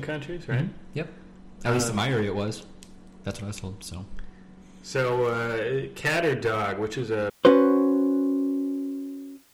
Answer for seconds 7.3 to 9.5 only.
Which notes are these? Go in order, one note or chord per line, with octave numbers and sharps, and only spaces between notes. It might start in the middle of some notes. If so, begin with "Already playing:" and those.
C#4 F#4 B4 C5